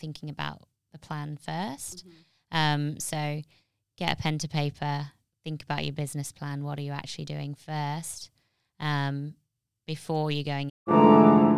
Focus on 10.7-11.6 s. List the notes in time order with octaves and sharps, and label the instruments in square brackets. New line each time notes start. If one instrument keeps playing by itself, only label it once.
[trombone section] G#2 E3 [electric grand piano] D3 F3 [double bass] G#3 A3 [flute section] A#5 D6